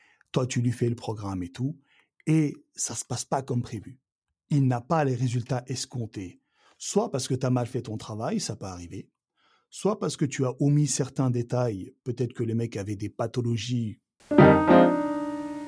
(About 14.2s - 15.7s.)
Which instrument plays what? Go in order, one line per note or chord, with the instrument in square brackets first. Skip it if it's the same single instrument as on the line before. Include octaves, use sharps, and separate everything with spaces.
[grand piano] D4
[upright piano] F2 D#3 G3 [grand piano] D#4
[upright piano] F3 G#3 C4 F4 [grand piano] D4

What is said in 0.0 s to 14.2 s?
toi, tu lui fais le programme et tout, et ça se passe pas comme prévu. Il n'a pas les résultats escomptés. Soit parce que tu as mal fait ton travail, ça peut arriver, soit parce que tu as omis certains détails, peut-être que le mec avait des pathologies